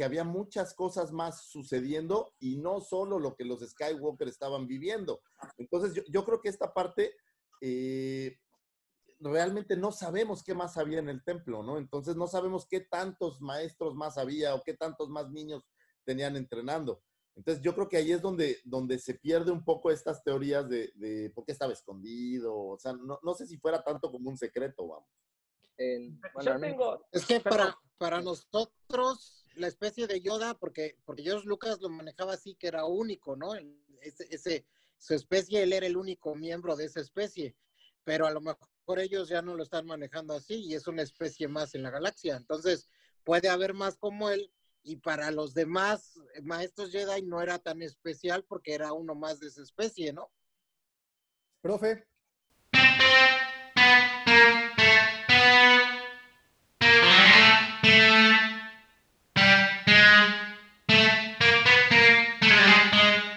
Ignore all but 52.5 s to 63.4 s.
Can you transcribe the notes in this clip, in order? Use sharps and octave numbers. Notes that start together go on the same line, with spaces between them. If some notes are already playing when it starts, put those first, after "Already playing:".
C4
C4
B3
A#3
A3
B3
A#3
F3
F#3
G3
G#3
A3
A3
G3
G#3
A3
A#3
B3
A#3
A3
G#3
G3
G#3
G#3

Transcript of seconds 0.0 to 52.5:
había muchas cosas más sucediendo y no solo lo que los Skywalker estaban viviendo. Entonces, yo, creo que esta parte eh, realmente no sabemos qué más había en el templo, ¿no? Entonces, no sabemos qué tantos maestros más había o qué tantos más niños tenían entrenando. Entonces yo creo que ahí es donde, donde se pierde un poco estas teorías de, de por qué estaba escondido. O sea, no, no sé si fuera tanto como un secreto, vamos. Yo tengo- Es que para, para nosotros, la especie de Yoda, porque, porque George Lucas lo manejaba así, que era único, ¿no? Ese, ese- su especie, él era el único miembro de esa especie, pero a lo mejor ellos ya no lo están manejando así y es una especie más en la galaxia. Entonces, puede haber más como él y para los demás maestros Jedi no era tan especial porque era uno más de esa especie, ¿no? Profe.